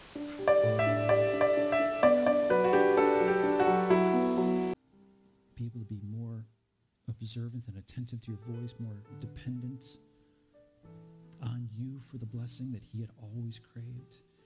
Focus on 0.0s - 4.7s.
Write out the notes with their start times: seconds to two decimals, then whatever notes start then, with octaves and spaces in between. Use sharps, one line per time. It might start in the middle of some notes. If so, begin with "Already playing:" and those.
0.15 D4
0.39 G4
0.48 D5
0.63 A2
0.79 E5
0.86 D4
1.09 G4 D5
1.33 D4
1.41 D5
1.57 D4
1.72 E5
1.80 D4
2.03 B3 D5
2.26 D4 D5
2.50 F#3 B4
2.64 F#4
2.73 D4 G4
2.97 D4 A4
3.20 F#3
3.28 G4
3.43 D4
3.60 F#4
3.67 F#3
3.90 F#3 E4
4.13 B3
4.37 F#3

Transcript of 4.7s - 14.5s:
be able to be more observant and attentive to your voice, more dependent on you for the blessing that he had always craved.